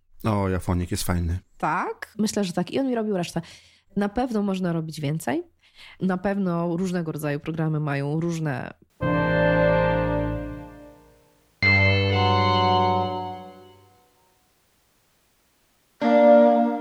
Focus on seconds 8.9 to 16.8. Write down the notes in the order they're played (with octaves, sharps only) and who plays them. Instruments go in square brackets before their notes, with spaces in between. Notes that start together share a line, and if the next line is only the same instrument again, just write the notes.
[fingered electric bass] A1 C3 E3 [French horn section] G#3 A#3 D4 [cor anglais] C5
[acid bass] G2 [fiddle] A4 [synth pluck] C7
[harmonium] F#3 [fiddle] F#5 C6
[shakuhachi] A#3 [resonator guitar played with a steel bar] D4